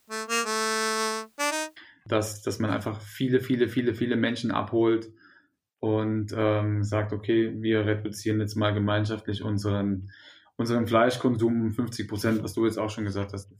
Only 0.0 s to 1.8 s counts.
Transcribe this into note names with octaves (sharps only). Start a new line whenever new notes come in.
A3
A#3
A3
D4
D#4